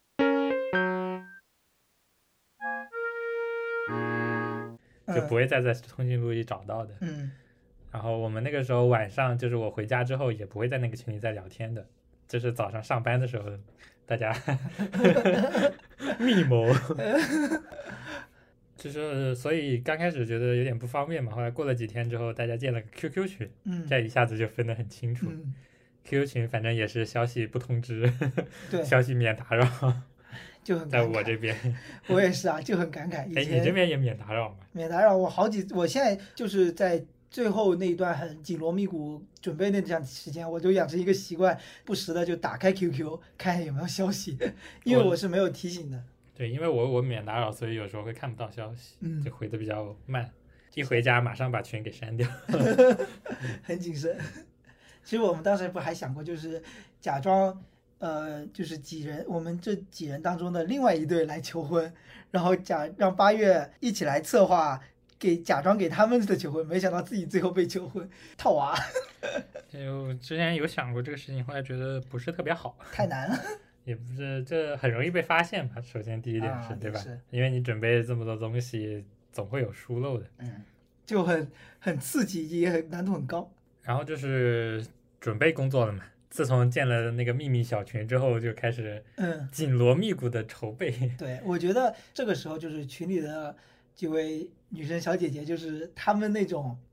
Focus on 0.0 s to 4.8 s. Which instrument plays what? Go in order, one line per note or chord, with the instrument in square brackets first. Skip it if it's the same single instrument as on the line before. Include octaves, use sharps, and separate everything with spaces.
[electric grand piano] C#4 A#4
C5
F#3 G6
[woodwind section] A#3 C5 G#5
A#4
[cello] A#2 [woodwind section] D#4 F#4 G#4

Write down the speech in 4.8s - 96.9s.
就嗯不会再在通讯录里找到的。嗯，然后我们那个时候晚上，就是我回家之后也不会在那个群里再聊天的，就是早上上班的时候，大家密谋。就是，所以刚开始觉得有点不方便嘛，后来过了几天之后，大家建了个 QQ 群，嗯这一下子就分得很清楚。嗯，QQ 群反正也是消息不通知，对， 消息免打扰，就很在。我这边。我也是啊，就很感慨。以哎，你这边也免打扰吗？免打扰我好几，我现在就是在最后那一段很紧锣密鼓准备那段时间，我就养成一个习惯，不时的就打开 QQ 看有没有消息，因为我我是没有提醒的。对，因为我我免打扰，所以有时候会看不到消息，嗯就回的比较慢。一回家马上把群给删掉。很谨慎。其实我们当时不还想过，就是假装，呃，就是几人，我们这几人当中的另外一对来求婚，然后假让八月一起来策划，给假装给他们的求婚，没想到自己最后被求婚，套娃就之前有想过这个事情，后来觉得不是特别好，太难了。也不是这很容易被发现吧。首先第一点是、啊对吧？因为你准备这么多东西，总会有疏漏的。嗯，就很很刺激，也很难度很高。然后就是准备工作了嘛。自从建了那个秘密小群之后，就开始嗯，紧锣密鼓的筹备。对，我觉得这个时候就是群里的几位女生小姐姐，就是她们那种，